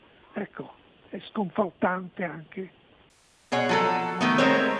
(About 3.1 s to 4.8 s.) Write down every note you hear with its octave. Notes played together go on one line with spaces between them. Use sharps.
B2 G#4 C#5 F#5
F3 F#3 A4
D#3 A3 B3
G#3 A3 C4 A#4 C5 C#5